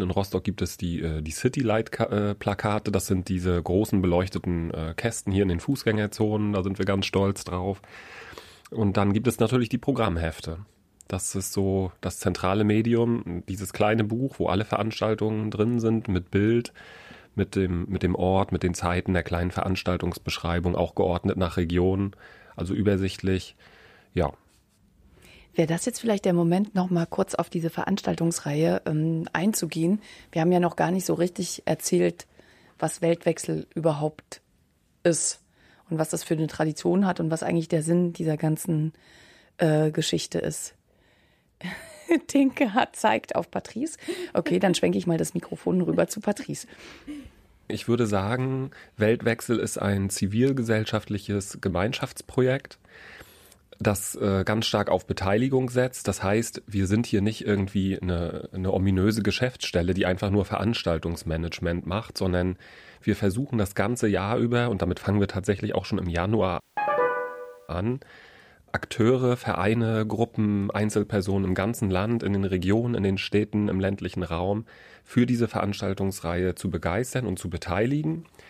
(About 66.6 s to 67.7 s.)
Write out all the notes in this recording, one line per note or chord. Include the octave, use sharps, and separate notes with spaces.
G#5
D5
B4